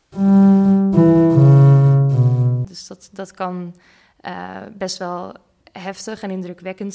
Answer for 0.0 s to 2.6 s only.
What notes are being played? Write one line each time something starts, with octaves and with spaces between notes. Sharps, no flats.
G3
E3
C#3
B2